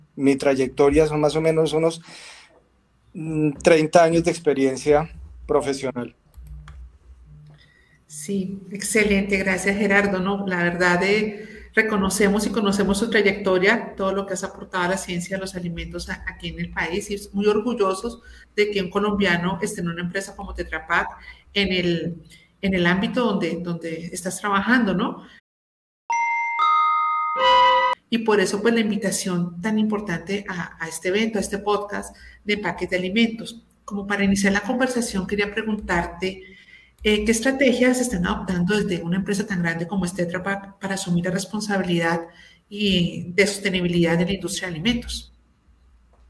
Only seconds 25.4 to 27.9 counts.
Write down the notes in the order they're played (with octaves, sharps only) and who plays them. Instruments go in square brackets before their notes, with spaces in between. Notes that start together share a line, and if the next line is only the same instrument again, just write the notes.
[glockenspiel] A#5 C7
D#6 E6
[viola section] C5 B5